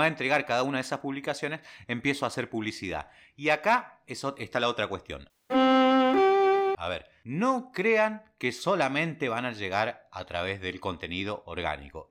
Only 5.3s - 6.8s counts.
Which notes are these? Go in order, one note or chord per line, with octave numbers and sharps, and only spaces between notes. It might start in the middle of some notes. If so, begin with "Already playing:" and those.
C4
G4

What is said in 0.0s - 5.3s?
va a entregar cada una de esas publicaciones, empiezo a hacer publicidad. Y acá eso está la otra cuestión.